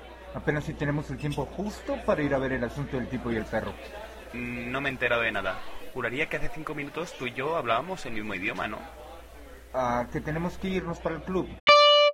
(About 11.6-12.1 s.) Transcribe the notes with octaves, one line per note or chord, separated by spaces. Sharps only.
D5